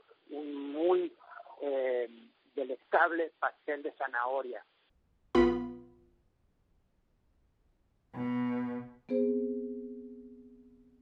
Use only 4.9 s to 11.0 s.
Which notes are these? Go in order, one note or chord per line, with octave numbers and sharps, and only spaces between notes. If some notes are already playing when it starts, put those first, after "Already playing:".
A#1 B3 F4 B5
B2
B3 C4 G#4 C5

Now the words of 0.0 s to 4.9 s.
un muy eh, delectable pastel de zanahoria.